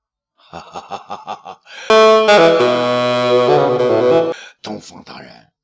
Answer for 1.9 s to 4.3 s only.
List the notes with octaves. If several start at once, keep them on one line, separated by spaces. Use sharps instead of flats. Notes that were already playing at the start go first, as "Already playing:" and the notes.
Already playing: A3
G#3
E3
B2
D3
C#3
B2
B2
A2
B2
E3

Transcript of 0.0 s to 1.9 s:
哈哈哈哈哈！